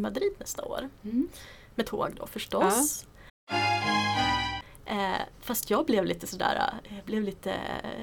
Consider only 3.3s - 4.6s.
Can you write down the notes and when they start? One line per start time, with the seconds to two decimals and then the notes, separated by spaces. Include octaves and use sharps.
3.50 G#2 G3 D4 F4 F5 G#5
3.82 G#1 G#2 D#3 G#5 C6
4.15 B1 B2 B3 D4 G5 B5